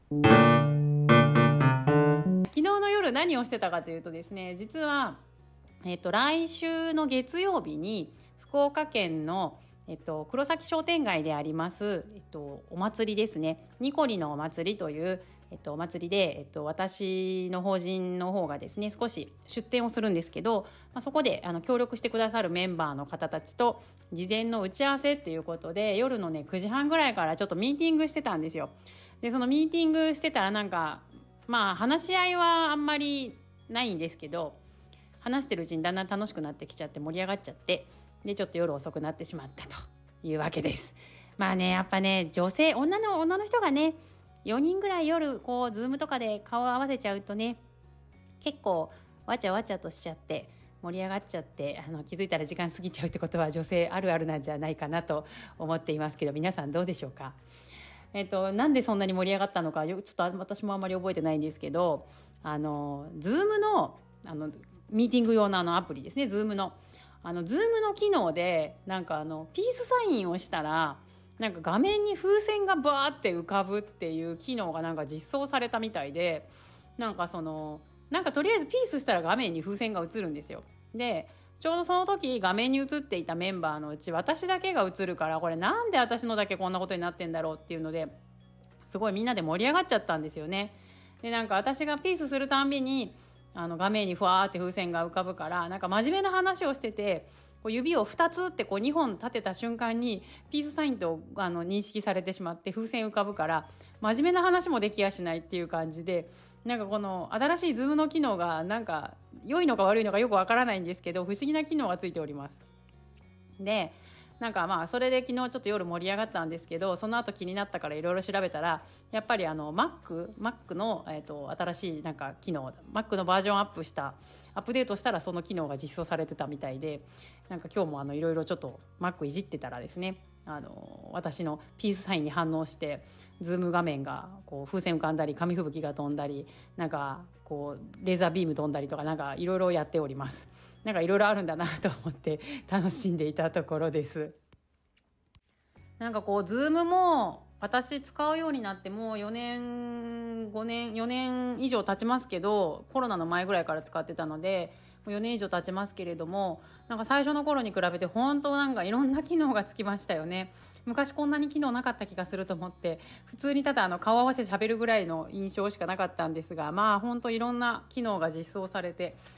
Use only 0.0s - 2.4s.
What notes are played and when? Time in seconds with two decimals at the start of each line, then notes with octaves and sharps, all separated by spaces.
0.11 D3
0.24 A2
0.30 A#2
1.09 A#2
1.35 A#2
1.60 C3
1.87 D3 D#3
2.25 F#3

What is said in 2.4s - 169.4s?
昨日の夜何をしてたかというとですね、実は、えっと、来週の月曜日に福岡県のえっと、黒崎商店街であります、えっと、お祭りですねニコリのお祭りという、えっと、お祭りで、えっと、私の法人の方がですね少し出店をするんですけど、まあ、そこであの協力してくださるメンバーの方たちと 事前の打ち合わせっていうことで夜のね9時半ぐらいからちょっとミーティングしてたんですよ。でそのミーティングしてたらなんかまあ話し合いはあんまりないんですけど話してるうちにだんだん楽しくなってきちゃって盛り上がっちゃってでちょっと夜遅くなってしまったというわけです。まあねやっぱね女性女の女の人がね 4人ぐらい夜こうズームとかで顔を合わせちゃうとね 結構わちゃわちゃとしちゃって盛り上がっちゃってあの気づいたら時間過ぎちゃうってことは女性あるあるなんじゃないかなと思っていますけど皆さんどうでしょうか？えっと、なんでそんなに盛り上がったのかちょっと私もあんまり覚えてないんですけど あの Zoom のあの ミーティング用のあのアプリですね Zoom の。あの Zoom の機能でなんかあのピースサインをしたら なんか画面に風船がバーって浮かぶっていう機能がなんか実装されたみたいでなんかそのなんかとりあえずピースしたら画面に風船が映るんですよ。でちょうどその時画面に映っていたメンバーのうち私だけが映るからこれなんで私のだけこんなことになってんだろうっていうのですごいみんなで盛り上がっちゃったんですよね。でなんか私がピースするたんびにあの画面にふわーって風船が浮かぶからなんか真面目な話をしてて こう指を2つってこう2本立てた瞬間にピースサインとあの認識されてしまって風船浮かぶから 真面目な話もできやしないっていう感じでなんかこの新しいズームの機能がなんか良いのか悪いのかよくわからないんですけど不思議な機能がついております。で なんかまあそれで昨日ちょっと夜盛り上がったんですけどその後気になったからいろいろ調べたらやっぱりあの Mac, Mac の、えーと、新しいなんか機能 Mac のバージョンアップした アップデートしたらその機能が実装されてたみたいで なんか今日もいろいろちょっと Mac いじってたらですねあの私のピースサインに反応して ズーム画面がこう風船浮かんだり紙吹雪が飛んだりなんかこうレーザービーム飛んだりとかなんかいろいろやっております。なんかいろいろあるんだなと思って楽しんでいたところです。なんかこうズームも私使うようになってもう4年5年4年以上経ちますけどコロナの前ぐらいから使ってたので 4年以上経ちますけれどもなんか最初の頃に比べて本当なんかいろんな機能がつきましたよね。昔こんなに機能なかった気がすると思って普通にただあの顔合わせ喋るぐらいの印象しかなかったんですがまあ本当いろんな機能が実装されて